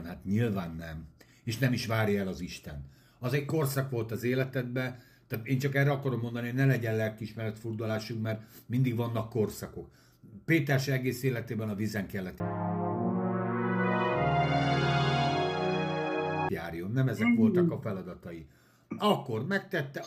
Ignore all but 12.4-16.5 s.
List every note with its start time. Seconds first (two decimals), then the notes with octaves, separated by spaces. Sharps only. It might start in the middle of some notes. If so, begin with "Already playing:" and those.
Already playing: G#2 F3
12.90 A#2
12.95 F#3
13.49 B4
13.78 D#5
14.07 D#2 C#3 F3 F5
14.36 F#5
14.65 G#5
15.23 F#2 D#3 F#3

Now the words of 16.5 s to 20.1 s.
járjon, nem ezek voltak a feladatai. Akkor megtette,